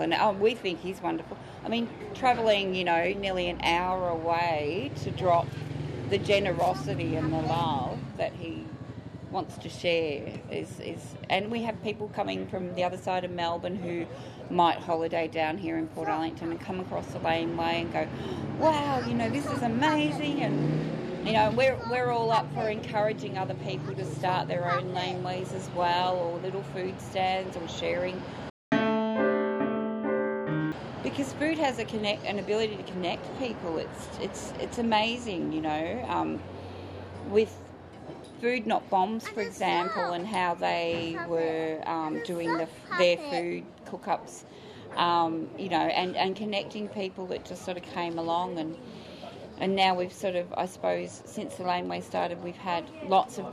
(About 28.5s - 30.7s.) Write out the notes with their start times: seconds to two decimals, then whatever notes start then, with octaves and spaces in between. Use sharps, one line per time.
28.72 A3
29.16 D4 G4 C5
29.60 A3
30.04 D4 G4 C5
30.47 D#3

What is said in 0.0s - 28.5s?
And oh, we think he's wonderful. I mean travelling you know nearly an hour away to drop the generosity and the love that he wants to share is, is and we have people coming from the other side of melbourne who might holiday down here in portarlington and come across the laneway and go wow you know this is amazing. And you know, we're, we're all up for encouraging other people to start their own laneways as well, or little food stands, or sharing,